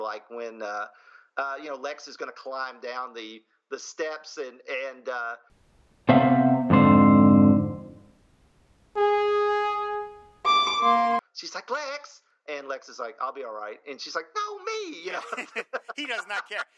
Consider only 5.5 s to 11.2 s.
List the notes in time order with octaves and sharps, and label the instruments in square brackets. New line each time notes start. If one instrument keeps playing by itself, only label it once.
[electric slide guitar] C3 B3 C5 E5 F5
F2 G#2 D3 C5
[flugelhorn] G#4
[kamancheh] D6
A#3 C6